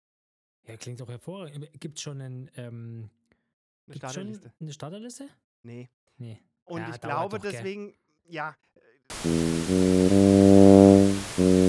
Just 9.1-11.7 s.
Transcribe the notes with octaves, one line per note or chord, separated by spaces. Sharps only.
E2
F#2
G2
F#2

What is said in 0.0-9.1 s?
Ja, klingt doch hervorragend. Gibt es schon einen, ähm, Eine Starterliste? schon eine Starterliste? Nee. Nee. Und Ja, ich glaube deswegen, ja, äh,